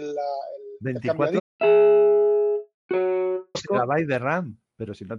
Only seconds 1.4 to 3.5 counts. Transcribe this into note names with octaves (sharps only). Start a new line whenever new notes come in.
G#4 E5
F#4 C#5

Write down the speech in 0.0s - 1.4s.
el, el 24